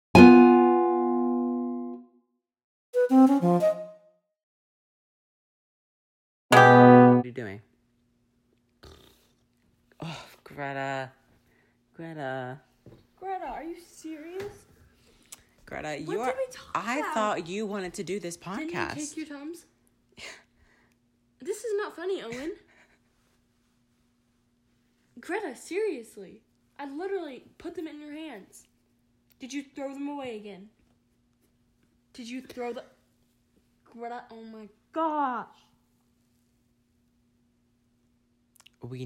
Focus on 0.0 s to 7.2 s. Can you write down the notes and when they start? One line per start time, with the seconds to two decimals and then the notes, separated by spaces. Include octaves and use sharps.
0.15 B3 F4 G#5
2.94 B4
3.10 C4
3.28 C#4
3.41 F3
3.61 D#5
6.52 B2 G#3 B3 G4